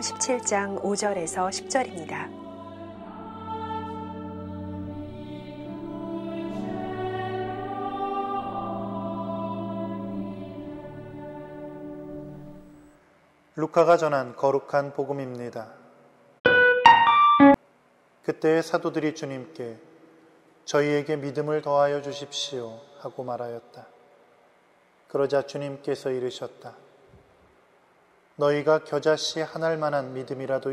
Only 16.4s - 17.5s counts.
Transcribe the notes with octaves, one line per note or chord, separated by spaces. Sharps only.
B4
A#5
D6
C#4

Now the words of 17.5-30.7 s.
그때 사도들이 주님께 저희에게 믿음을 더하여 주십시오 하고 말하였다. 그러자 주님께서 이르셨다. 너희가 겨자씨 하날 만한 믿음이라도